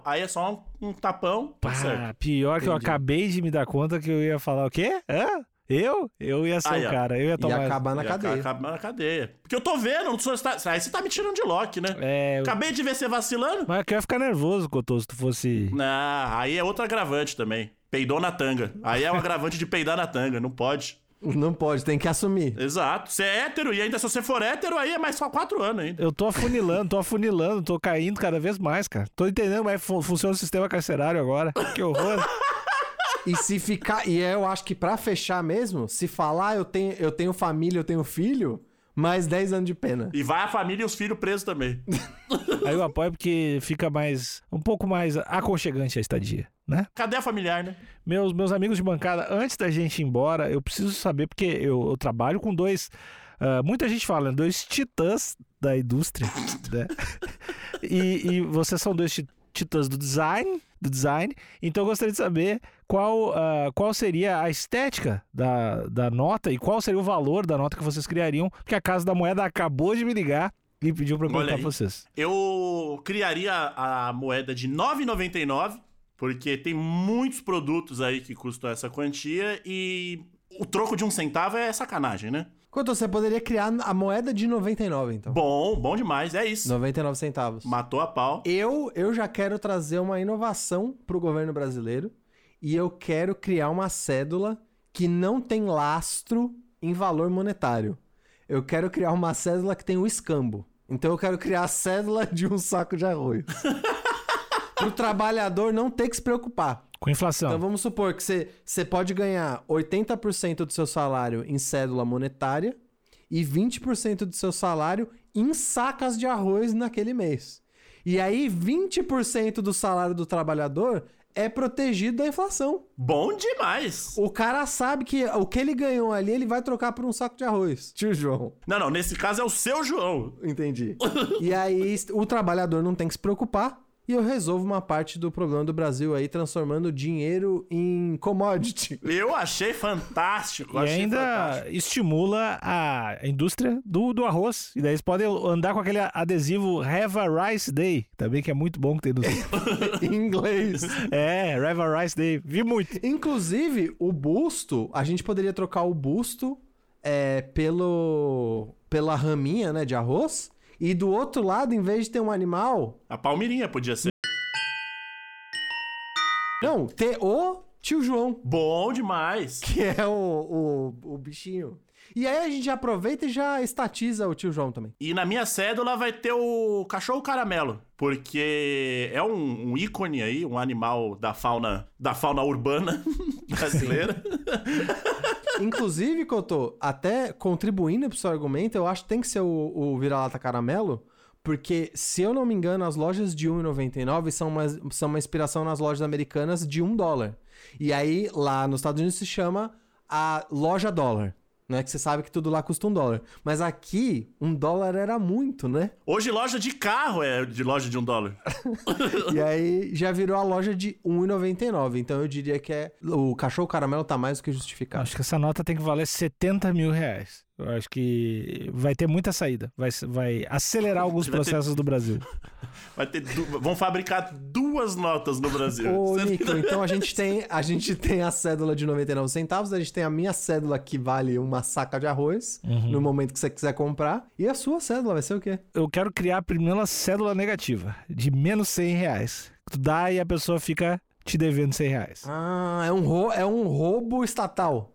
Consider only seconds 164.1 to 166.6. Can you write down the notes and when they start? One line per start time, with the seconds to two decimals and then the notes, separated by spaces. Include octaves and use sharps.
164.24 F#6 A6 B6 F#7
164.54 A5 G6 D#7 F7 G7
165.53 A#6 F#7
165.70 A#5
166.16 D#6 F#6 A#6 B6 D7